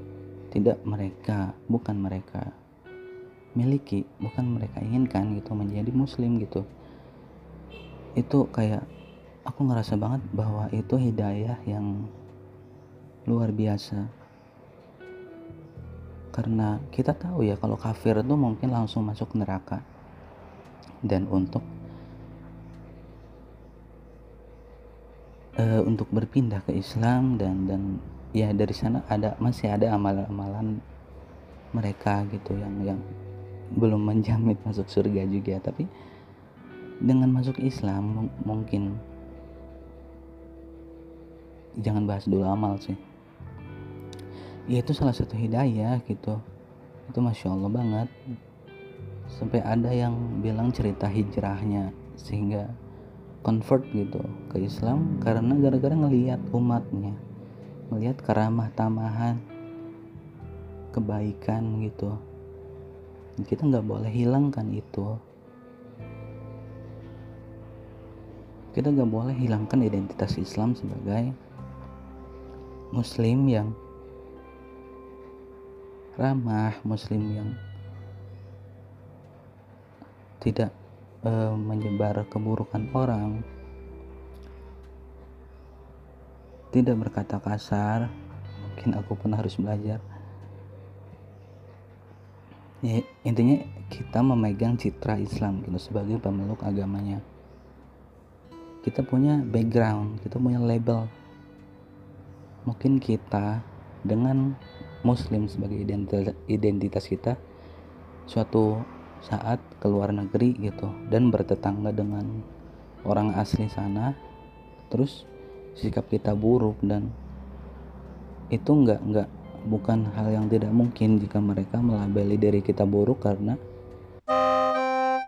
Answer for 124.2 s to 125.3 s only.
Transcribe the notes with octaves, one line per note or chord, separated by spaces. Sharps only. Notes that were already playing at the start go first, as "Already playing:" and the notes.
C4 D#5
C4 G5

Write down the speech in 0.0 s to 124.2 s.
tidak mereka bukan mereka miliki bukan mereka inginkan gitu menjadi muslim gitu itu kayak aku ngerasa banget bahwa itu hidayah yang luar biasa. Karena kita tahu ya kalau kafir itu mungkin langsung masuk neraka. Dan untuk uh, untuk berpindah ke Islam dan dan ya dari sana ada masih ada amalan-amalan mereka gitu yang yang belum menjamin masuk surga juga. Tapi dengan masuk Islam mungkin jangan bahas dulu amal sih. Ya itu salah satu hidayah gitu. Itu masya Allah banget. Sampai ada yang bilang cerita hijrahnya sehingga convert gitu ke Islam karena gara-gara ngelihat umatnya melihat keramah tamahan kebaikan gitu. Kita nggak boleh hilangkan itu kita nggak boleh hilangkan identitas Islam sebagai Muslim yang ramah muslim yang tidak e, menyebar keburukan orang tidak berkata kasar mungkin aku pun harus belajar. Ya, intinya kita memegang citra Islam gitu sebagai pemeluk agamanya kita punya background kita punya label. Mungkin kita dengan muslim sebagai identitas, kita suatu saat ke luar negeri gitu dan bertetangga dengan orang asli sana terus sikap kita buruk dan itu enggak enggak bukan hal yang tidak mungkin jika mereka melabeli diri kita buruk karena